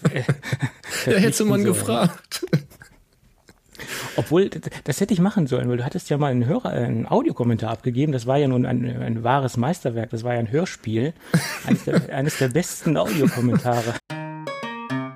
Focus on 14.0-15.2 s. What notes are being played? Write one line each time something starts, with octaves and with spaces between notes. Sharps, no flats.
D#3
C#5
A#3
C3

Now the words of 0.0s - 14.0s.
äh, Ja, hätte man gefragt. Obwohl, das, hätte ich machen sollen, weil du hattest ja mal einen Hörer, einen Audiokommentar abgegeben. Das war ja nun ein, ein wahres Meisterwerk. Das war ja ein Hörspiel. Eines der, eines der besten Audiokommentare.